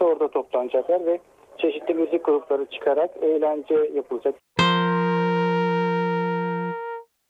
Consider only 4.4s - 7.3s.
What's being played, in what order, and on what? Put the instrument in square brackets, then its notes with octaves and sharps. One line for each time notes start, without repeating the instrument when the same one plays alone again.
[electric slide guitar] F3 [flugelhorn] A#4 [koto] C5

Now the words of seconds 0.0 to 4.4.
Orada toplanacaklar ve çeşitli müzik grupları çıkarak eğlence yapılacak.